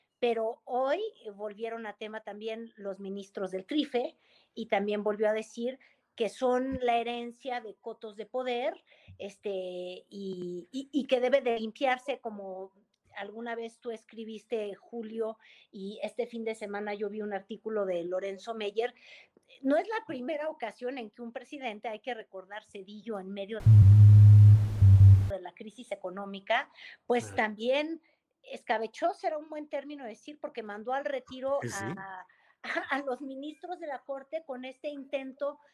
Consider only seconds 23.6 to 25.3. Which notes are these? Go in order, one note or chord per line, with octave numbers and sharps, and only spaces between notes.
A2
G#2
G2
G#2
G2
G2